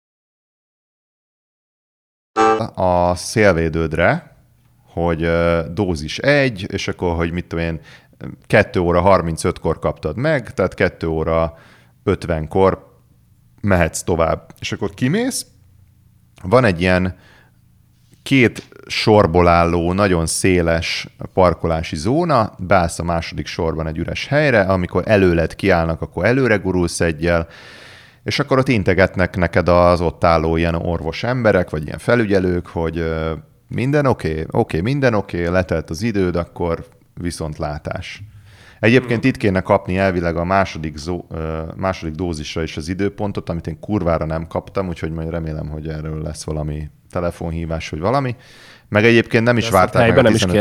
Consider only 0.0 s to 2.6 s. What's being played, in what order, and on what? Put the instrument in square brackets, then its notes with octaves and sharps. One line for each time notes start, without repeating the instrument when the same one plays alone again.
[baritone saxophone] A2 [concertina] G4 E6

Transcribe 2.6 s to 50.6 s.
a szélvédődre, hogy dózis egy, és akkor, hogy mit tudom én, 2 óra 35-kor kaptad meg, tehát 2 óra 50-kor mehetsz tovább. És akkor kimész, van egy ilyen két sorból álló, nagyon széles parkolási zóna, beállsz a második sorban egy üres helyre, amikor előled kiállnak, akkor előre gurulsz egyel, és akkor ott integetnek neked az ott álló ilyen orvos emberek, vagy ilyen felügyelők, hogy minden oké, okay, oké, okay, minden oké, okay, letelt az időd, akkor viszontlátás. Egyébként itt kéne kapni elvileg a második, zó, második dózisra is az időpontot, amit én kurvára nem kaptam, úgyhogy majd remélem, hogy erről lesz valami telefonhívás, vagy valami. Meg egyébként nem is várták meg a 15